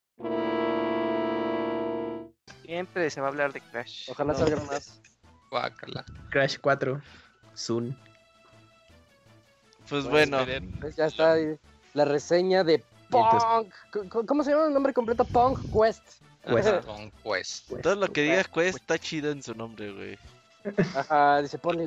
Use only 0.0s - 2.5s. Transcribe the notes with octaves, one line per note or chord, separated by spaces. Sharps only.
D2 A#2 A3 E4 A#4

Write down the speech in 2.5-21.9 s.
Siempre se va a hablar de Crash. Ojalá No. salga más. Guácala. Crash 4. Zoom. Pues bueno. Pues ya está la reseña de Punk. C- ¿Cómo se llama el nombre completo? Punk Quest. Pues, Pong Quest. todo lo que diga Quest está chido en su nombre, güey. Ajá, dice ponle.